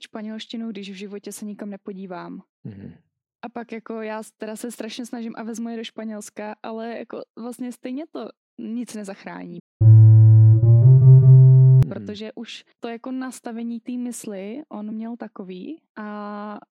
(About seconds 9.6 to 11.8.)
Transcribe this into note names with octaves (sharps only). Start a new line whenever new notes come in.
A2
A#2
C3
C3
C3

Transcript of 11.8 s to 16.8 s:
mm. protože už to jako nastavení té mysli on měl takový a,